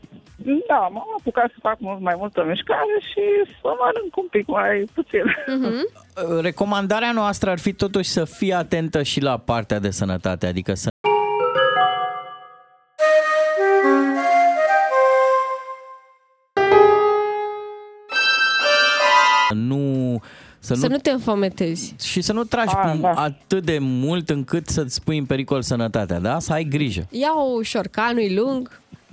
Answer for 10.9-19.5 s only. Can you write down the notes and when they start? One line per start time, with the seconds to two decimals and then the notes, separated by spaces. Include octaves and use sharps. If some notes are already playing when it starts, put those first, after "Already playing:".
11.04 G#4 G#5 A#5 D7 F7
11.40 B4 E6
11.55 C5 D#6 G#6 F#7
11.76 F#5 D6
13.00 D#5
13.23 D#5
13.57 G4
13.83 C#4
14.15 F5
14.56 D#5
14.68 G5
14.90 C5
16.57 G4
16.71 G#4
18.11 E6 G6
18.60 D5 E6 F6 G6
18.98 A5 B5 C6 D#6 F6